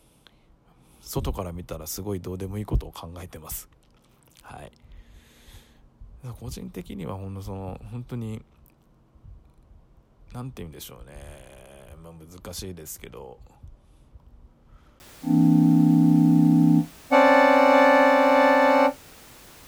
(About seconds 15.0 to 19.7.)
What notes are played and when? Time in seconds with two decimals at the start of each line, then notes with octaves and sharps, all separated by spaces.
15.24 E3 A#3 C4 D4
17.12 C4 C#4 D5 F#5 A5